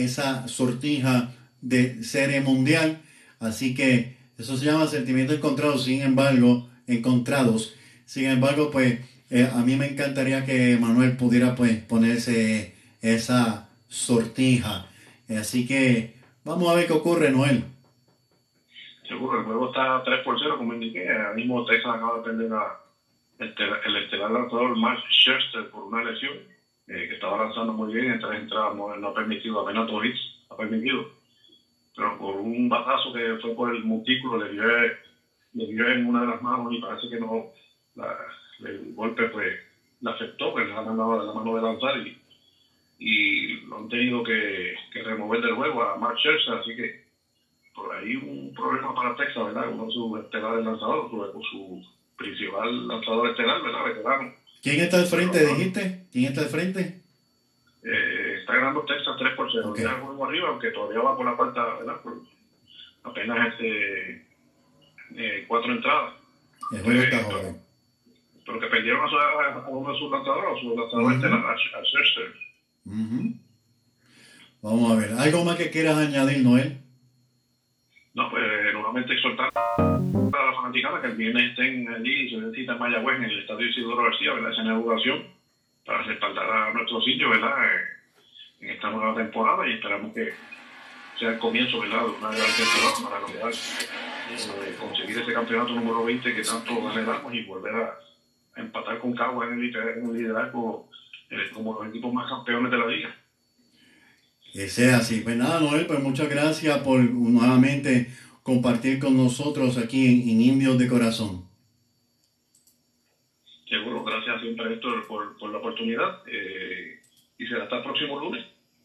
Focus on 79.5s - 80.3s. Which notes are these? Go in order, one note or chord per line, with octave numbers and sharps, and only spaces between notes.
D5 F5 A#5 C6 D#6
F#2 D#3 A#3 C#4 D#5 D#6
C#3 F#3
G#2 G3 G#3 C4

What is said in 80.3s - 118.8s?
a la fanaticada que el viernes estén allí se necesita en Mayagüez, en el estadio Isidoro García, ¿verdad? Esa inauguración, para respaldar a nuestro sitio, ¿verdad? Eh, En esta nueva temporada y esperamos que sea el comienzo, ¿verdad? De una gran temporada para lograr eh, conseguir ese campeonato número 20 que tanto anhelamos y volver a, empatar con Cagua en el, en el liderazgo eh, como los equipos más campeones de la liga. Que sea así. Pues nada, Noel, pues muchas gracias por nuevamente compartir con nosotros aquí en, en Indios de Corazón. Seguro, gracias siempre Héctor por, por la oportunidad eh, y será hasta el próximo lunes.